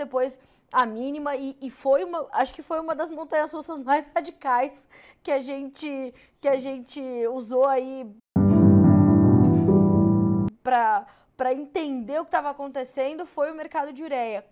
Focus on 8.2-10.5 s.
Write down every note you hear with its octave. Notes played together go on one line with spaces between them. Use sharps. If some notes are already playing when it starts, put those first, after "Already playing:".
G2
A2
G2
G2
A2
A2
B2
E3
G3
A2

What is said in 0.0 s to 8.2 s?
depois a mínima, e, e, foi uma. Acho que foi uma das montanhas russas mais radicais que a gente, que a gente usou aí